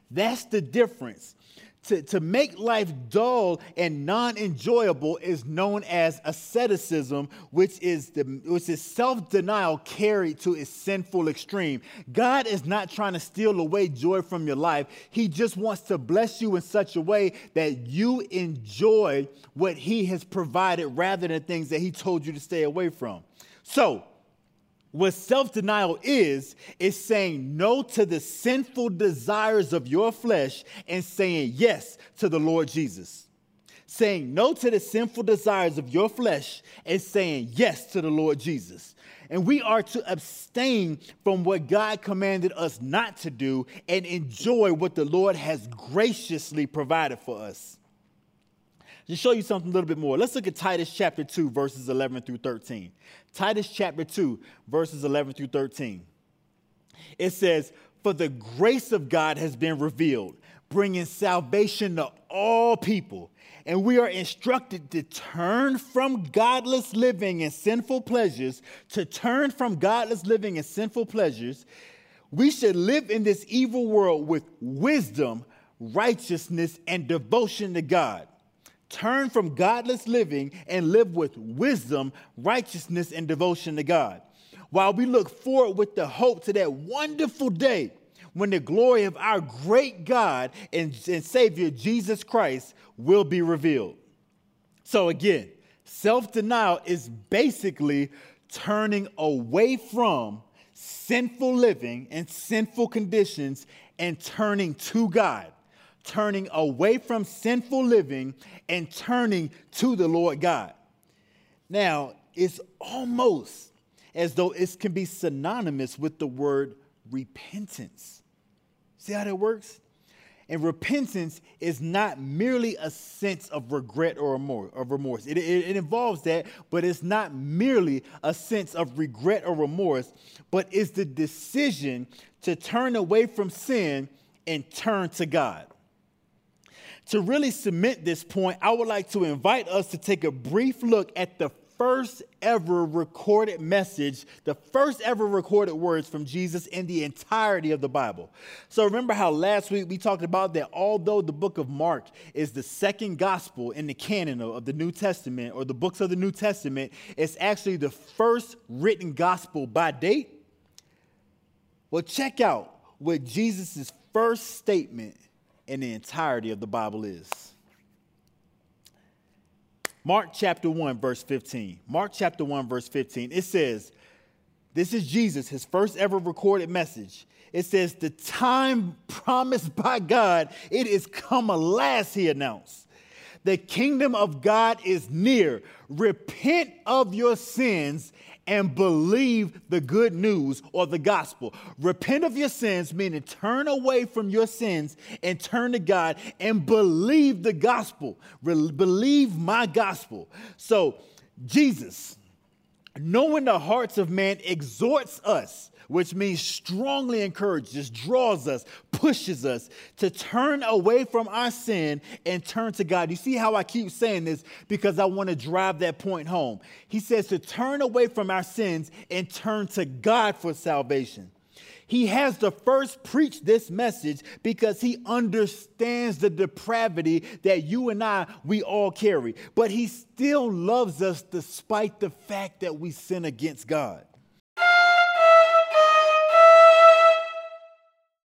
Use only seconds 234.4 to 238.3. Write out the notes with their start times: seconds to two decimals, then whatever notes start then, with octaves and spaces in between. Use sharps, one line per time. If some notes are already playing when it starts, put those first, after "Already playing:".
234.60 F5
235.17 E5
235.73 D#5
236.31 E5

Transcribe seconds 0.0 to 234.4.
That's the difference to, to make life dull and non-enjoyable is known as asceticism, which is the which is self-denial carried to its sinful extreme. God is not trying to steal away joy from your life. He just wants to bless you in such a way that you enjoy what he has provided rather than things that he told you to stay away from. So, what self denial is, is saying no to the sinful desires of your flesh and saying yes to the Lord Jesus. Saying no to the sinful desires of your flesh and saying yes to the Lord Jesus. And we are to abstain from what God commanded us not to do and enjoy what the Lord has graciously provided for us. To show you something a little bit more, let's look at Titus chapter 2, verses 11 through 13. Titus chapter 2, verses 11 through 13. It says, For the grace of God has been revealed, bringing salvation to all people. And we are instructed to turn from godless living and sinful pleasures, to turn from godless living and sinful pleasures. We should live in this evil world with wisdom, righteousness, and devotion to God turn from godless living and live with wisdom, righteousness, and devotion to God. While we look forward with the hope to that wonderful day when the glory of our great God and, and Savior Jesus Christ will be revealed. So, again, self denial is basically turning away from sinful living and sinful conditions and turning to God turning away from sinful living and turning to the Lord God. Now, it's almost as though it can be synonymous with the word repentance. See how that works? And repentance is not merely a sense of regret or remorse. It, it, it, involves that, but it's not merely a sense of regret or remorse, but it's the decision to turn away from sin and turn to God to really cement this point, I would like to invite us to take a brief look at the first ever recorded message, the first ever recorded words from Jesus in the entirety of the Bible. So remember how last week we talked about that although the book of Mark is the second gospel in the canon of the New Testament or the books of the New Testament, it's actually the first written gospel by date. Well, check out what Jesus' first statement in the entirety of the Bible is. Mark chapter 1, verse 15. Mark chapter 1, verse 15. It says, This is Jesus, his first ever recorded message. It says, The time promised by God, it is come alas, he announced. The kingdom of God is near. Repent of your sins and believe the good news or the gospel. Repent of your sins, meaning turn away from your sins and turn to God and believe the gospel. Re- believe my gospel. So, Jesus, knowing the hearts of man, exhorts us which means strongly encourages, draws us, pushes us to turn away from our sin and turn to God. You see how I keep saying this? Because I want to drive that point home. He says to turn away from our sins and turn to God for salvation. He has to first preach this message because he understands the depravity that you and I, we all carry. But he still loves us despite the fact that we sin against God.